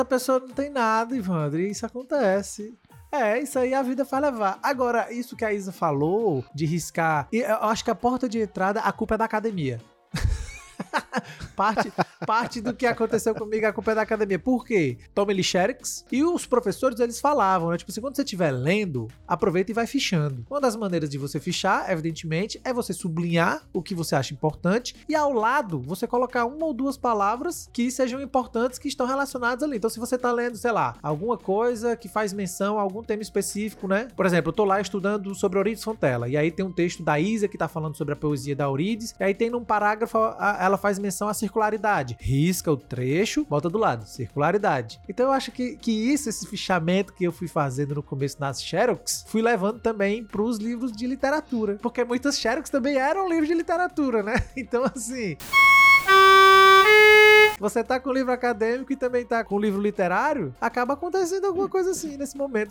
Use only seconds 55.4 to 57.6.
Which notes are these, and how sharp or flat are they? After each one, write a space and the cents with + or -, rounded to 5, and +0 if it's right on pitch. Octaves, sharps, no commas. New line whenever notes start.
C#6 -15
G4 -30
G#4 +45